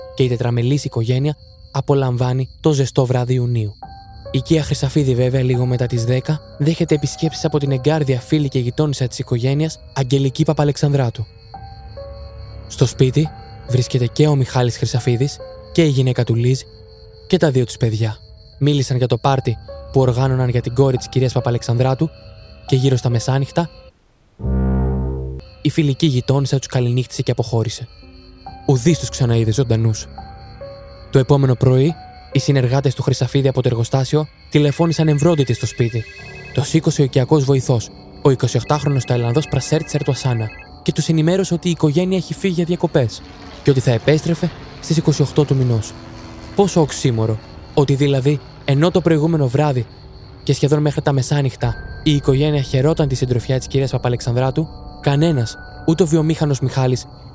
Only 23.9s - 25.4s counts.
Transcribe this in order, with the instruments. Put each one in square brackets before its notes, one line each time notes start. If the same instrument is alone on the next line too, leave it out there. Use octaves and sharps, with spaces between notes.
[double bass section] C2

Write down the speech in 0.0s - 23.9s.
και η τετραμελής οικογένεια απολαμβάνει το ζεστό βράδυ Ιουνίου. Η Κία Χρυσαφίδη, βέβαια, λίγο μετά τις 10, δέχεται επισκέψεις από την εγκάρδια φίλη και γειτόνισσα της οικογένειας Αγγελική Παπαλεξανδράτου. Στο σπίτι βρίσκεται και ο Μιχάλης Χρυσαφίδης και η γυναίκα του Λίζ και τα δύο του παιδιά. Μίλησαν για το πάρτι που οργάνωναν για την κόρη της κυρίας Παπαλεξανδράτου και γύρω στα μεσάνυχτα